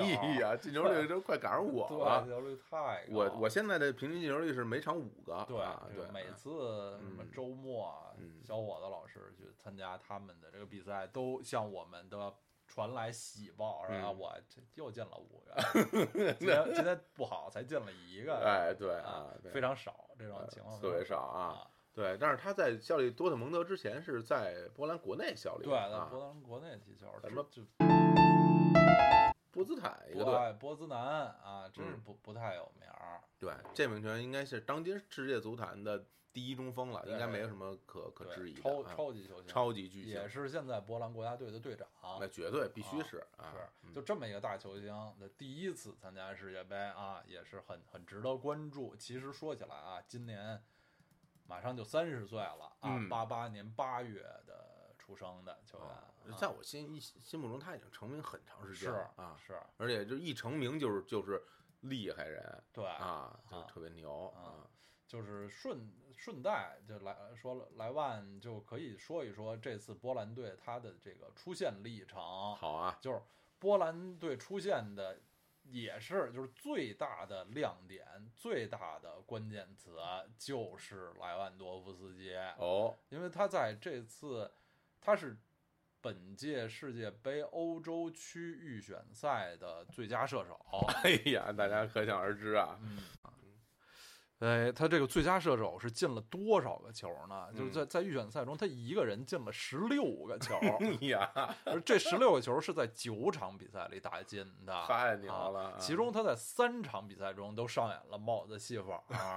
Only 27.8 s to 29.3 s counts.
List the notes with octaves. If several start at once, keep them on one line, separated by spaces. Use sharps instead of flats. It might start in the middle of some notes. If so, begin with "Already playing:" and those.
Already playing: D3 F3 A3 E4 G#5
A5
A5
E5
F5
G#5
A5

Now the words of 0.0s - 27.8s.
哎呀，进球率都快赶上我对，了进。球率太高。我我现在的平均进球率是每场五个，对啊，对，每次什么嗯周末小伙子老师去参加他们的这个比赛，都向我们都要传来喜报，说啊，嗯我这又进了五个，今天今天不好才进了一个，哎，对啊啊，，非常少这种情况，特别少啊。对，但是他在效力多特蒙德之前是在波兰国内效力，对，在啊，波兰国内踢球，什么就